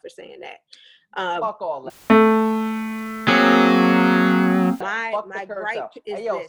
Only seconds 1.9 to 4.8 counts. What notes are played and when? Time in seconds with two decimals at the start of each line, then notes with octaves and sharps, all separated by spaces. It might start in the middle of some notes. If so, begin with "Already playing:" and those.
2.10 A3
3.28 F#3 A#3 C4 G#4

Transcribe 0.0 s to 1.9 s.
for saying that um Fuck all that.